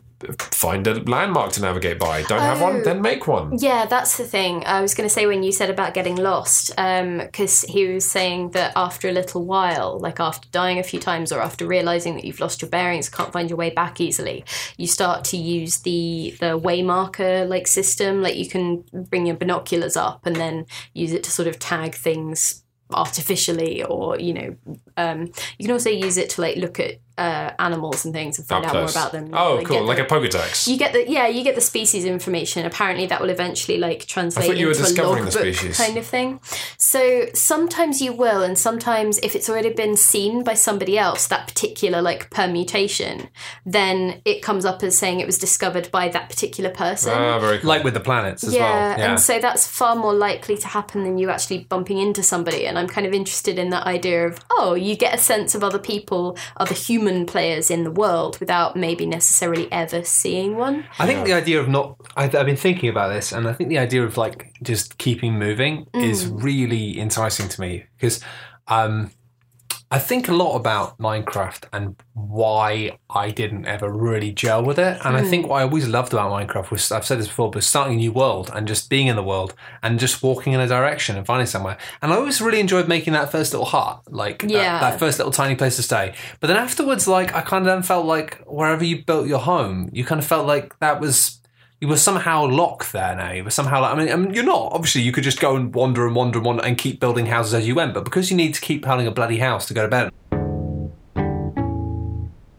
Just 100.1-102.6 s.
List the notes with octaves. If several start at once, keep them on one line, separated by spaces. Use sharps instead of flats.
E2 G#2 D3
F#1 E2 D3 G3
E2 A2 C#4